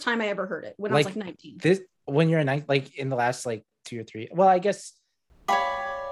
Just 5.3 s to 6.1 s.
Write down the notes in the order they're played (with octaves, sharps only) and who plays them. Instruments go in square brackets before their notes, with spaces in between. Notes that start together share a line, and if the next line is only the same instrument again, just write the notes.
[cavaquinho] C#5 D5 B5 [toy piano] F5 G5 D6